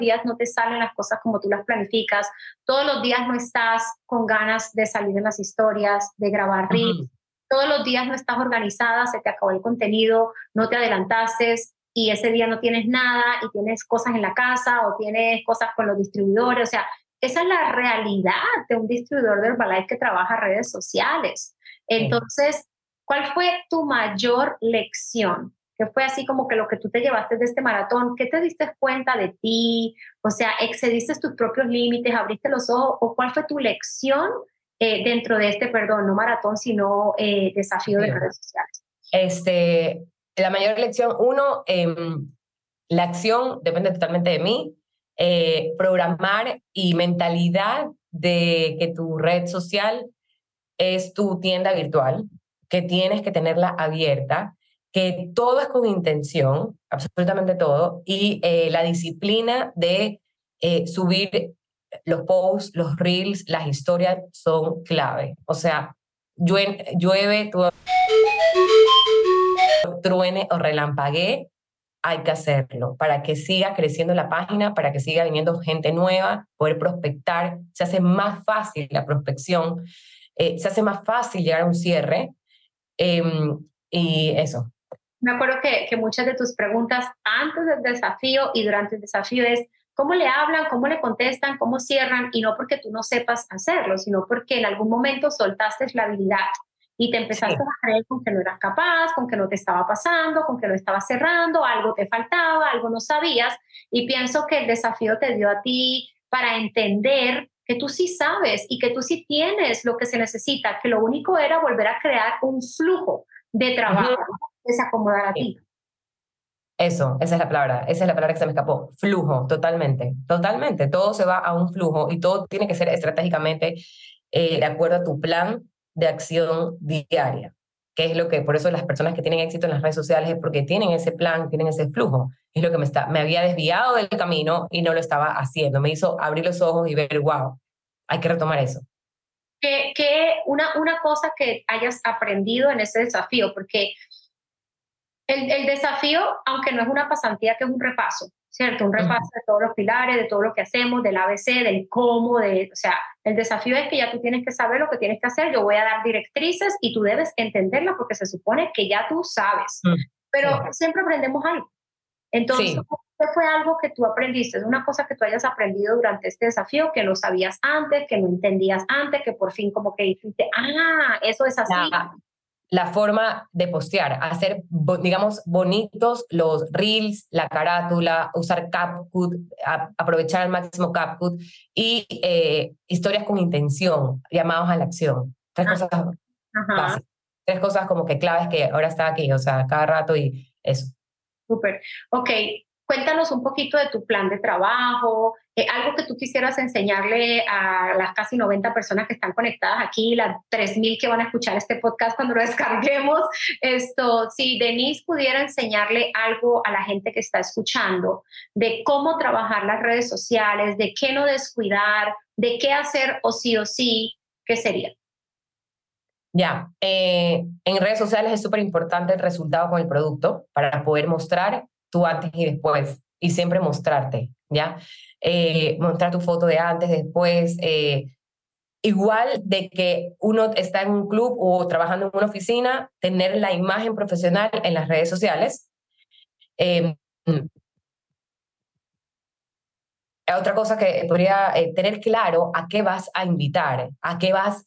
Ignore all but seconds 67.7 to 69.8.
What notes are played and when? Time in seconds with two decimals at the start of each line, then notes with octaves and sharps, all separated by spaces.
67.88 F#5
68.09 A4
68.25 G#5
68.39 E5
68.54 F#4
68.68 A4
68.87 C6
69.06 A4
69.24 F#4
69.56 F#5
69.68 D#5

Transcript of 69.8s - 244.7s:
truene o relampaguee, hay que hacerlo para que siga creciendo la página, para que siga viniendo gente nueva, poder prospectar, se hace más fácil la prospección, eh, se hace más fácil llegar a un cierre Em, y eso. Me acuerdo que, que muchas de tus preguntas antes del desafío y durante el desafío es cómo le hablan, cómo le contestan, cómo cierran, y no porque tú no sepas hacerlo, sino porque en algún momento soltaste la habilidad y te empezaste a creer con que no eras capaz, con que no te estaba pasando, con que no estaba cerrando, algo te faltaba, algo no sabías, y pienso que el desafío te dio a ti para entender que tú sí sabes y que tú sí tienes lo que se necesita, que lo único era volver a crear un flujo de trabajo que se acomodara a ti. Eso, esa es la palabra, esa es la palabra que se me escapó. Flujo, totalmente, totalmente. Todo se va a un flujo y todo tiene que ser estratégicamente eh, de acuerdo a tu plan de acción diaria, que es lo que, por eso las personas que tienen éxito en las redes sociales es porque tienen ese plan, tienen ese flujo. Es lo que me, está, me había desviado del camino y no lo estaba haciendo. Me hizo abrir los ojos y ver, wow, hay que retomar eso. Que, una, una cosa que hayas aprendido en ese desafío, porque el, el, desafío, aunque no es una pasantía, que es un repaso, ¿cierto? Un repaso de todos los pilares, de todo lo que hacemos, del ABC, del cómo, de, o sea, el desafío es que ya tú tienes que saber lo que tienes que hacer, yo voy a dar directrices y tú debes entenderlas porque se supone que ya tú sabes, mm, pero siempre aprendemos algo. Entonces, ¿qué fue algo que tú aprendiste? Es una cosa que tú hayas aprendido durante este desafío que no sabías antes, que no entendías antes, que por fin como que dijiste, ah, eso es así la forma de postear, hacer, digamos, bonitos los reels, la carátula, usar CapCut, aprovechar al máximo CapCut y eh, historias con intención, llamados a la acción. Tres cosas básicas. Tres cosas como que claves que ahora está aquí, o sea, cada rato y eso. Súper. Ok, Cuéntanos un poquito de tu plan de trabajo, eh, algo que tú quisieras enseñarle a las casi 90 personas que están conectadas aquí, las 3.000 que van a escuchar este podcast cuando lo descarguemos. Esto, si Denise pudiera enseñarle algo a la gente que está escuchando de cómo trabajar las redes sociales, de qué no descuidar, de qué hacer o sí o sí, ¿qué sería? Ya, eh, en redes sociales es súper importante el resultado con el producto para poder mostrar tú antes y después, y siempre mostrarte, ¿ya? Eh, mostrar tu foto de antes, después, eh, igual de que uno está en un club o trabajando en una oficina, tener la imagen profesional en las redes sociales. Eh, otra cosa que podría eh, tener claro a qué vas a invitar, a qué vas